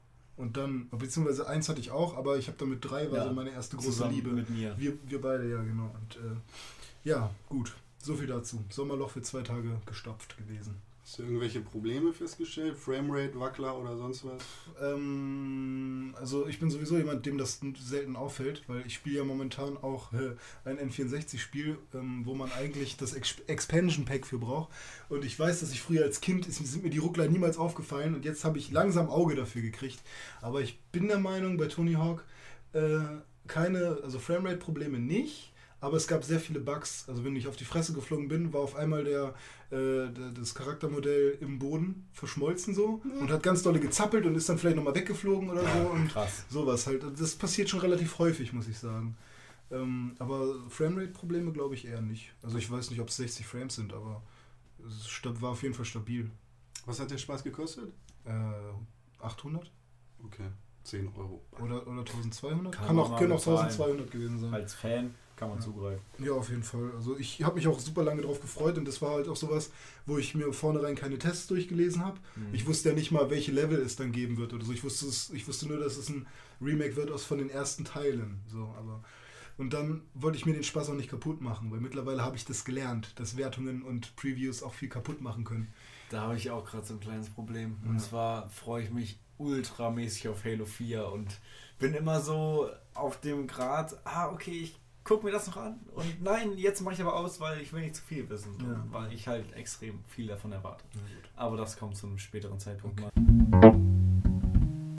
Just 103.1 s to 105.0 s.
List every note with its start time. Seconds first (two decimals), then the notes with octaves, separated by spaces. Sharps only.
103.16 A#2
103.28 A#2
103.40 A2
103.52 F#2
103.62 A2
103.73 F#2
104.25 F#2
104.43 F#2
104.55 C#3
104.62 D#3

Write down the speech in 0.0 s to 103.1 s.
Und dann, beziehungsweise eins hatte ich auch, aber ich habe dann mit drei, war Ja, so meine erste große Liebe. mit mir. Wir, wir beide, ja, genau. Und äh, ja, gut. So viel dazu. Sommerloch für zwei Tage gestopft gewesen. Hast du irgendwelche Probleme festgestellt? Framerate, Wackler oder sonst was? Ähm, also ich bin sowieso jemand, dem das selten auffällt, weil ich spiele ja momentan auch äh, ein N64-Spiel, ähm, wo man eigentlich das Ex Expansion Pack für braucht. Und ich weiß, dass ich früher als Kind, ist, sind mir die Ruckler niemals aufgefallen und jetzt habe ich langsam Auge dafür gekriegt. Aber ich bin der Meinung, bei Tony Hawk äh, keine, also Framerate-Probleme nicht. Aber es gab sehr viele Bugs. Also wenn ich auf die Fresse geflogen bin, war auf einmal der, äh, der, das Charaktermodell im Boden verschmolzen so und hat ganz dolle gezappelt und ist dann vielleicht nochmal weggeflogen oder so. Und Krass. sowas halt. Das passiert schon relativ häufig, muss ich sagen. Ähm, aber Framerate-Probleme glaube ich eher nicht. Also ich weiß nicht, ob es 60 Frames sind, aber es war auf jeden Fall stabil. Was hat der Spaß gekostet? Äh, 800 Okay, 10 Euro. oder, oder 1200? Kann Kann, auch, können auch bezahlen. 1200 gewesen sein. Als Fan kann man Ja. zugreifen. Ja, auf jeden Fall. Also ich habe mich auch super lange drauf gefreut und das war halt auch sowas, wo ich mir vornherein keine Tests durchgelesen habe. Mhm. Ich wusste ja nicht mal, welche Level es dann geben wird oder so. Ich wusste, es, ich wusste nur, dass es ein Remake wird aus von den ersten Teilen. So, aber und dann wollte ich mir den Spaß auch nicht kaputt machen, weil mittlerweile habe ich das gelernt, dass Wertungen und Previews auch viel kaputt machen können. Da habe ich auch gerade so ein kleines Problem. Ja. Und zwar freue ich mich ultramäßig auf Halo 4 und bin immer so auf dem Grad, ah, okay, ich guck mir das noch an. Und nein, jetzt mache ich aber aus, weil ich will nicht zu viel wissen. Ja. Weil ich halt extrem viel davon erwarte. Aber das kommt zu einem späteren Zeitpunkt Okay.